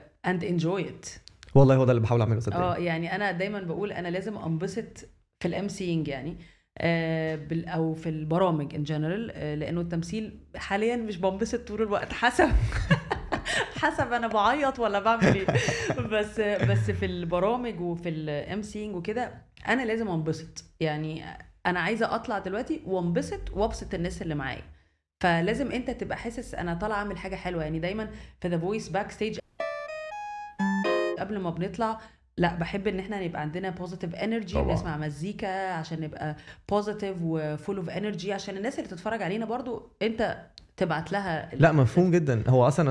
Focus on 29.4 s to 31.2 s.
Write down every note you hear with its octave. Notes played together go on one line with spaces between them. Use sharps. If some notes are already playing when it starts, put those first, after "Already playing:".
D5 E5
D#5
G#5
G3 A5
F4 G#4 C5 D#5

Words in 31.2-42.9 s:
قبل ما بنطلع لأ بحب إن إحنا نبقى عندنا positive energy. نسمع مزيكا عشان نبقى positive و full of energy عشان الناس اللي تتفرج علينا برضو أنت تبعت لها لأ مفهوم جدا. هو أصلا